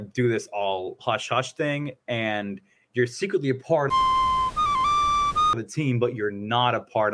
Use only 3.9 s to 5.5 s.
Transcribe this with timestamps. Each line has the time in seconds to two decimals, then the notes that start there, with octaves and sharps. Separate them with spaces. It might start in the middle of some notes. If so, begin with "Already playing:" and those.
Already playing: C6
4.57 D#6
4.66 D6
4.75 C6
4.84 D6
5.36 D#6